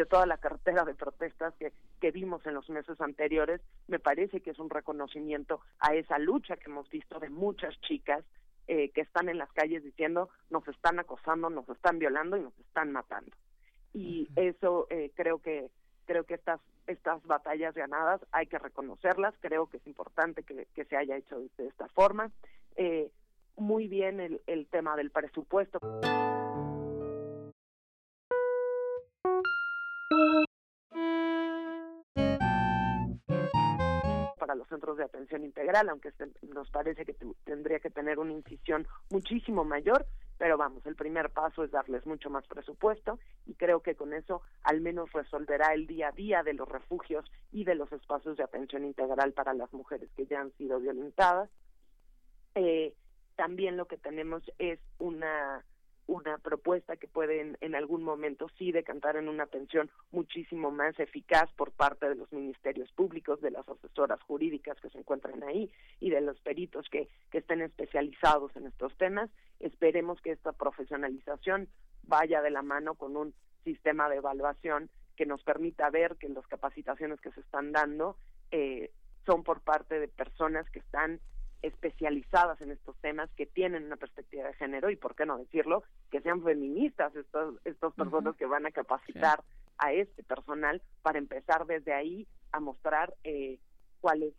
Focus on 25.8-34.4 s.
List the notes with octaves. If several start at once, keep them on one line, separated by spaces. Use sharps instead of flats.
A2 E6
B3 D4 A5
D2
D#5
B4
F#4
F6
D#4 E6
E4
F#1 G#3 C#4 D#5
B1 A#2 F#3 G5 A5
D3 F3 F#3 C5 C#5
A2 D3 E3 G#5 A#5
E2 C5
D#2 G3 G#3 C#5